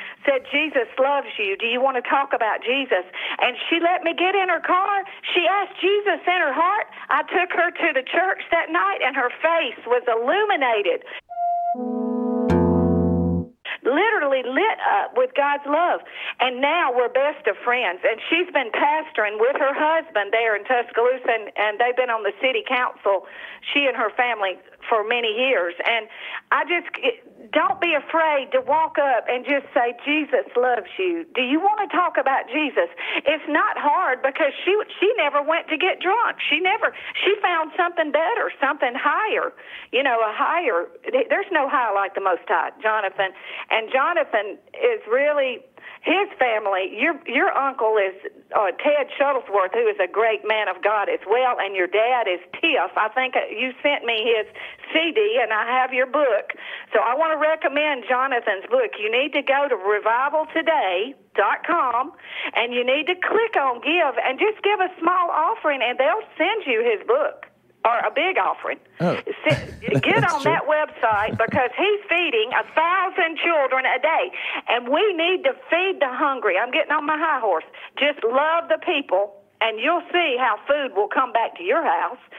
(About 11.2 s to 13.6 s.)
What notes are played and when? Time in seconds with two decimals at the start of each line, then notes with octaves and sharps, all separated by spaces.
11.31 F5
11.75 A3 B3
12.50 F2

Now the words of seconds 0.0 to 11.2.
said, Jesus loves you. Do you want to talk about Jesus? And she let me get in her car. She asked Jesus in her heart. I took her to the church that night and her face was illuminated,